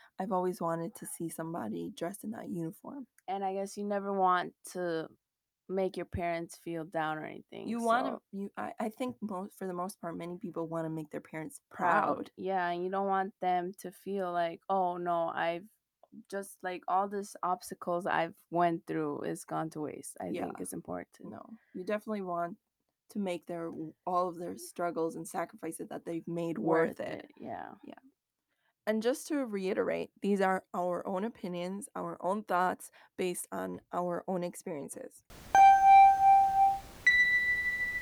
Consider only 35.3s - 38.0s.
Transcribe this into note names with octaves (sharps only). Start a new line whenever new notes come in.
G5
B6